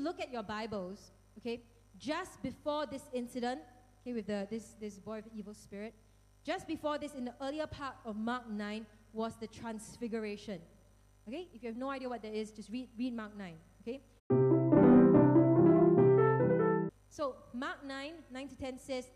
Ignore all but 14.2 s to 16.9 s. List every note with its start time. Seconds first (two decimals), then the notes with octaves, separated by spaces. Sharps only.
14.30 C3 G4
14.51 E4
14.72 E3 G3 D4
14.83 B3
14.93 C4
15.14 C3 D4
15.35 E4
15.56 E3 G3 F4
15.66 E4
15.76 F4
15.97 C3 G4
16.18 A4
16.39 E3 B4
16.43 G3
16.50 B4
16.59 A4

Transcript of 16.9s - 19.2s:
So Mark 9, 9 to 10 says,